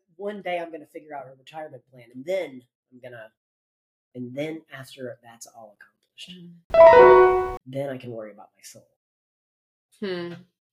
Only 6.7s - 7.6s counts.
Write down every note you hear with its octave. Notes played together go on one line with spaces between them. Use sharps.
E5
B5
A#5
B4
F#4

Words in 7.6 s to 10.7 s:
then I can worry about my soul. Hmm.